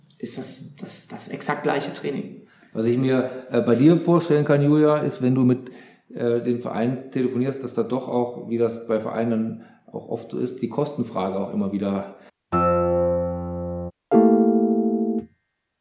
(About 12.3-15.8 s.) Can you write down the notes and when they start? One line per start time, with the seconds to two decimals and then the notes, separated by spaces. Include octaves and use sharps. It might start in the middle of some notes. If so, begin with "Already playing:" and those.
12.52 F2 C4 F4 E6
14.11 A3 A#3 E4 G4 A4 F5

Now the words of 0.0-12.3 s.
ist das das, das exakt gleiche Training. Was ich mir äh, bei dir vorstellen kann, Julia, ist, wenn du mit äh, den Verein telefonierst, dass da doch auch, wie das bei Vereinen auch oft so ist, die Kostenfrage auch immer wieder